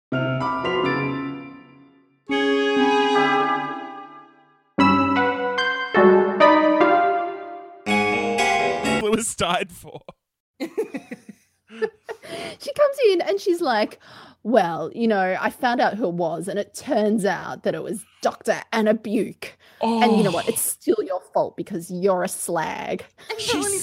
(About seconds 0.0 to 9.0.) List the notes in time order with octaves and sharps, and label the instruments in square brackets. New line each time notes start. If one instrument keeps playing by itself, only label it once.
[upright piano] C3 F6 F7
B5 D6
F3 F#3 B3 C6 B6 F7
C#3 E6 A6 D7
[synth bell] C#4 C#7 G7 [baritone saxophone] G#4 [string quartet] C#5
[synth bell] C4 C#4 [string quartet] G5 G#5 B5
[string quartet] D3 [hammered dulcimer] E4 G4 G#5
[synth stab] G2 C#4 B5 E6
B4 F#5
C6 G6
G3 G#3 F#4 A4
D#4 D5 D#5 B5
F4 G4 F5
[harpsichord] G#2 F#5 G#5
A#2
F4 G4 C5 F#5 G#5 B5
E2
A1 D2 C#4 E5 A#5